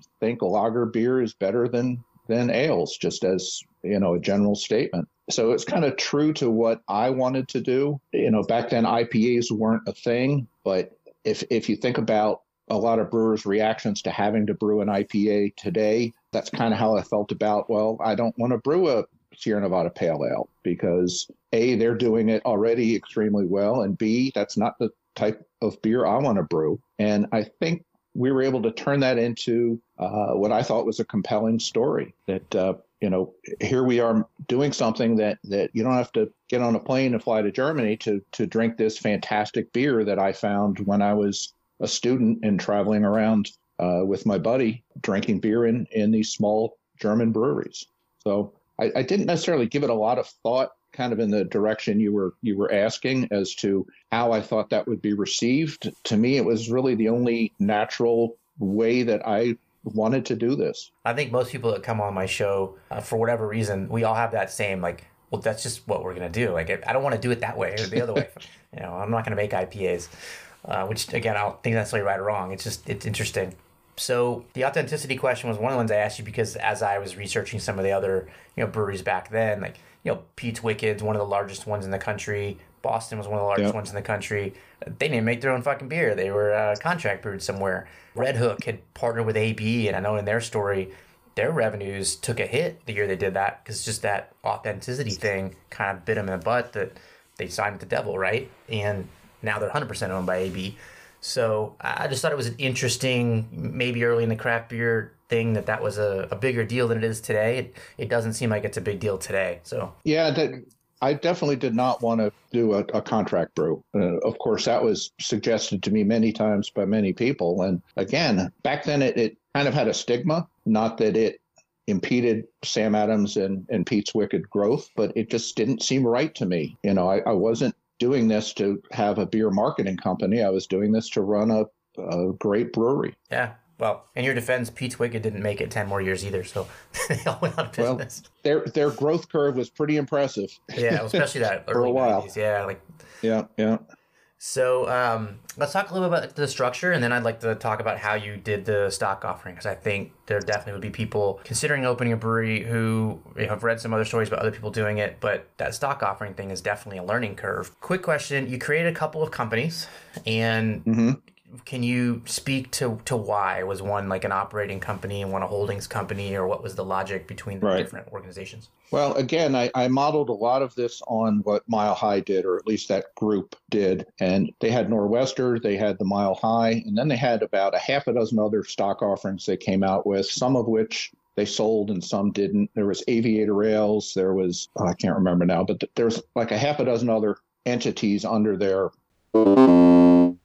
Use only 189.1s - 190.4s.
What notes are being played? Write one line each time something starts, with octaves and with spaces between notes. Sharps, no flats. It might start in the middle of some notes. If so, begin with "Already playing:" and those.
A2
G2
C3
F2